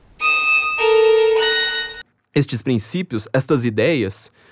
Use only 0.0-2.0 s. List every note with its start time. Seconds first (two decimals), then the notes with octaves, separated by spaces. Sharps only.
0.20 D#6 E7
0.78 A4 A#4
1.38 F#6 A#6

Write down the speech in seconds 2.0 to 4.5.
estes princípios, estas ideias,